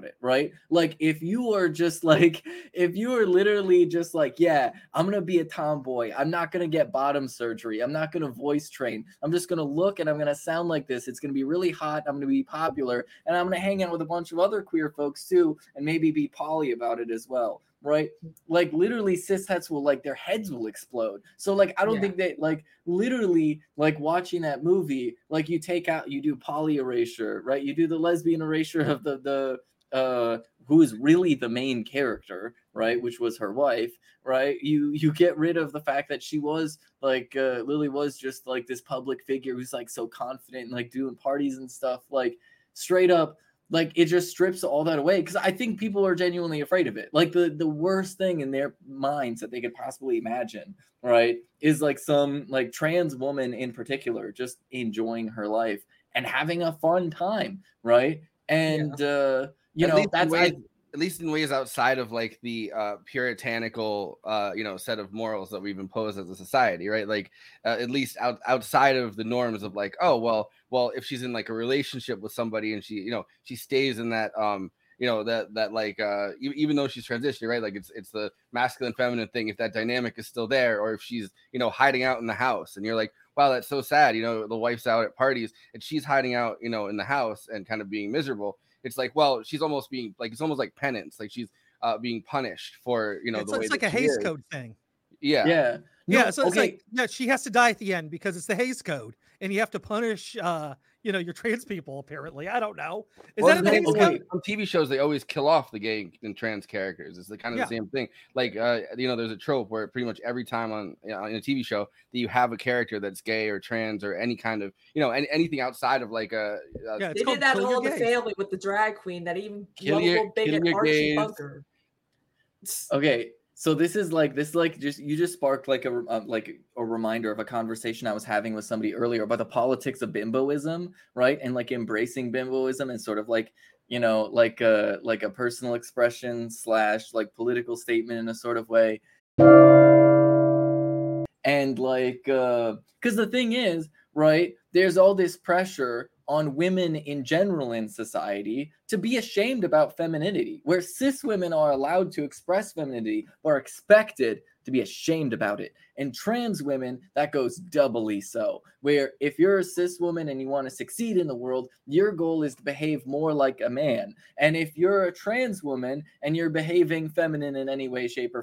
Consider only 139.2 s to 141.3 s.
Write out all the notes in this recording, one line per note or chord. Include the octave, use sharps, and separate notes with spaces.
C#3 D4 E4 C5 D5 F5